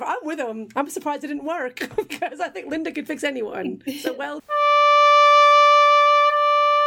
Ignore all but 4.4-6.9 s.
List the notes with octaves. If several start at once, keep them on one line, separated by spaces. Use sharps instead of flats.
D5
D5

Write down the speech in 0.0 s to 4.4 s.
her. I'm with them. I'm surprised it didn't work because I think Linda could fix anyone. So well